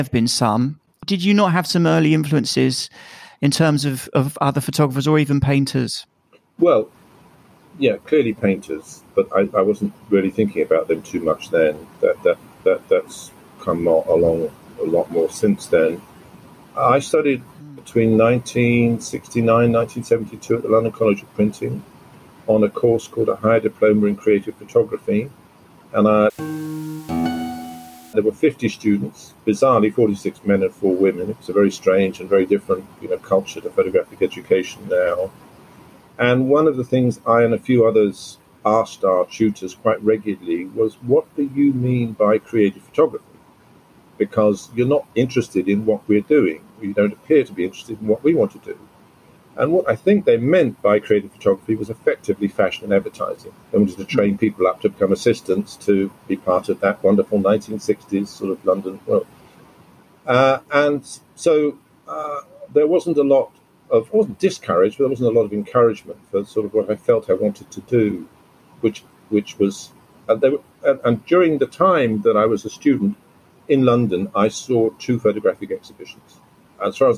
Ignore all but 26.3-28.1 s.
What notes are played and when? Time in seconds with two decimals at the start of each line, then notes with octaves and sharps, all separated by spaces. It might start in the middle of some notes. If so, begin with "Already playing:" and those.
26.39 D#3
27.09 E2
27.26 F#5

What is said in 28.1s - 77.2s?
there were 50 students, bizarrely 46 men and 4 women. It was a very strange and very different you know, culture to photographic education now. And one of the things I and a few others asked our tutors quite regularly was, What do you mean by creative photography? Because you're not interested in what we're doing. You don't appear to be interested in what we want to do. And what I think they meant by creative photography was effectively fashion and advertising. They wanted to train people up to become assistants to be part of that wonderful 1960s sort of London world. Uh, and so uh, there wasn't a lot of, I wasn't discouraged, but there wasn't a lot of encouragement for sort of what I felt I wanted to do, which which was, were, and, and during the time that I was a student in London, I saw two photographic exhibitions as far as